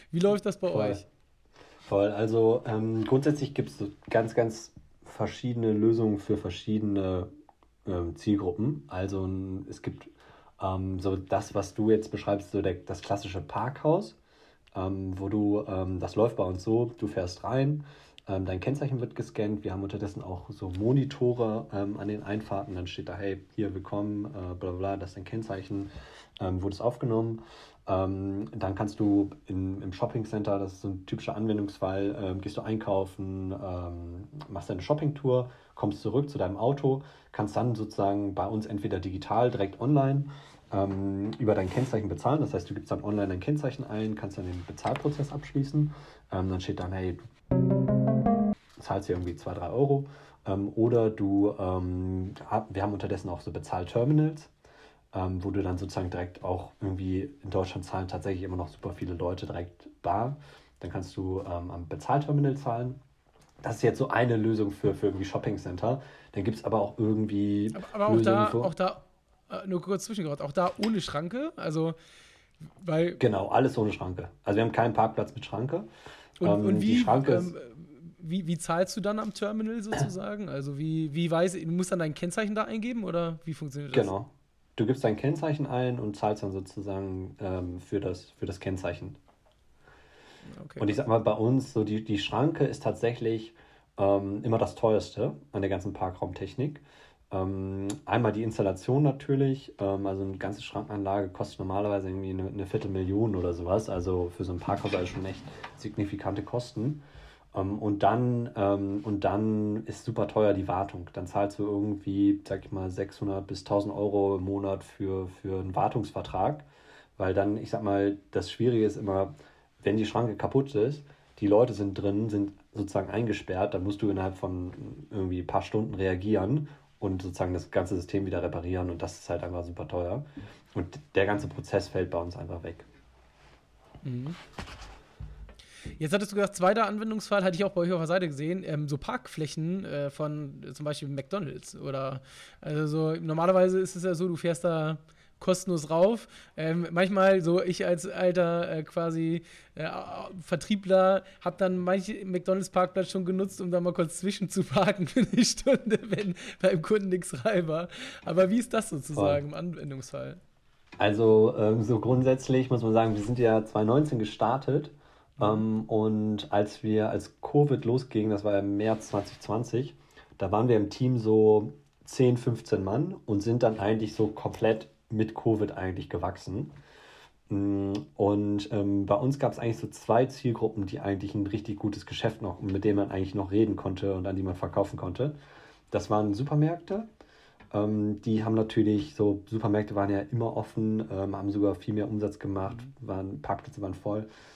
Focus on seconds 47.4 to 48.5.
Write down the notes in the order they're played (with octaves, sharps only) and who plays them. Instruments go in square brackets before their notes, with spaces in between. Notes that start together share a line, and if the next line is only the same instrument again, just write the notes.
[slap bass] C3 [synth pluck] F#3
[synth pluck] G3
[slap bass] C3 [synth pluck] G#3
[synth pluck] A3
[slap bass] G#3 [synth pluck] A#3